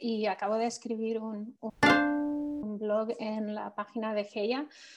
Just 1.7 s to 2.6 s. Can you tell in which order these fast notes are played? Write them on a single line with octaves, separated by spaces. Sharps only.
D4 F5 C5